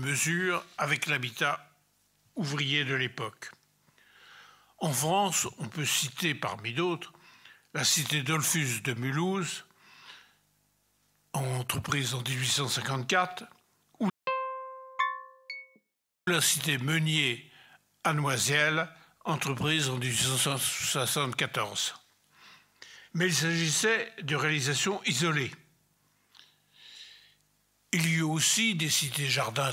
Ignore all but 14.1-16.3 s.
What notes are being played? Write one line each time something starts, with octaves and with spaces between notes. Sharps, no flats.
C5
C6 C#6 A6
C#7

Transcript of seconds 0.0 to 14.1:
mesure avec l'habitat ouvrier de l'époque. En France, on peut citer parmi d'autres la cité Dolphus de Mulhouse, entreprise en 1854, ou